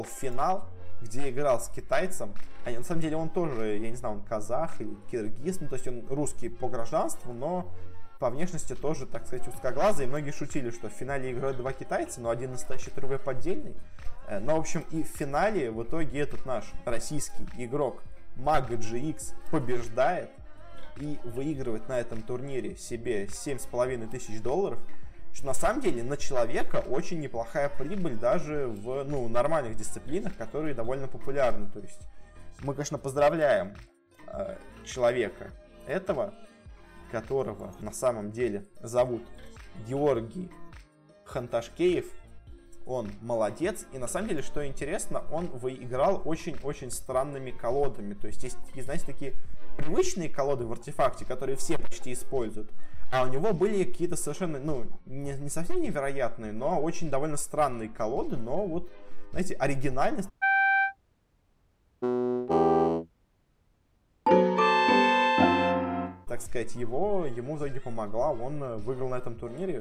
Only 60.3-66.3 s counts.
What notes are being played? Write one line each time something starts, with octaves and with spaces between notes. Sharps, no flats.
G5
B2
E2 G4
F#3 B3 A4 C5 A5
A4 C5 A5 D6
G3 B3
F#2 C4 F4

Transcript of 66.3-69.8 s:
так сказать, его, ему в итоге помогла. Он выиграл на этом турнире